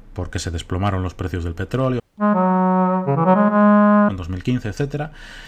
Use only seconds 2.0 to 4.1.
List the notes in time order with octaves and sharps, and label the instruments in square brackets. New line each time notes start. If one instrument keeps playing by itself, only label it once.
[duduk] G#3
F#3
C#3
E3
F#3
G#3
G#3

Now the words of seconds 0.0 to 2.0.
porque se desplomaron los precios del petróleo